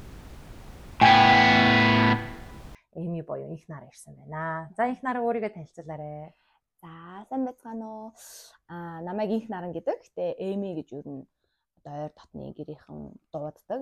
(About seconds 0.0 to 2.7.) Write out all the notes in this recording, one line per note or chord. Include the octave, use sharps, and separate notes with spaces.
A2 B3 G5 G#5